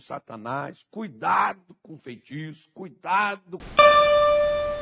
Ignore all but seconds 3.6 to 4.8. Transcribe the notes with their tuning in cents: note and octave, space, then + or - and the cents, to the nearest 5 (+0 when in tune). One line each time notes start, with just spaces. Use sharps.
D5 +10